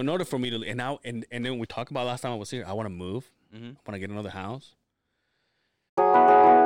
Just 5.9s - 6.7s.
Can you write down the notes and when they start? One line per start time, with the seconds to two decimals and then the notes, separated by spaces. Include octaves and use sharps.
5.97 F#3 G#4
6.14 B3 E4 B4
6.28 F#3 G#4
6.43 B3 E4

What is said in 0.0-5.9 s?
in order for me to and now and and then we talked about last time I was here, I want to move. I want to get another house.